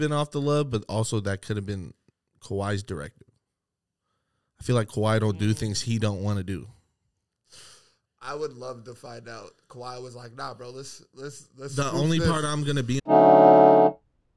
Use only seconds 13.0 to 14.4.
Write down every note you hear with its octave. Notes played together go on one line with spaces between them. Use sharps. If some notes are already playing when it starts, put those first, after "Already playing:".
D3 F#3 A3 C#4 D#4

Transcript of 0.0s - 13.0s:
been off the love, but also that could have been Kawhi's directive. I feel like Kawhi don't Mm. do things he don't want to do. I would love to find out. Kawhi was like, "Nah, bro, let's let's let's." The only this." part I'm gonna be